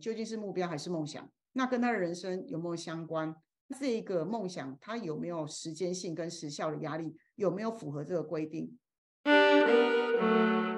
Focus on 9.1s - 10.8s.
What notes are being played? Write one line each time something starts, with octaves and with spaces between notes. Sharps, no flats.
D4 G4
B3 A#4
F#3 A3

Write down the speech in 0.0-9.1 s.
究竟是目标还是梦想？那跟他的人生有没有相关？这个梦想它有没有时间性跟时效的压力？有没有符合这个规定？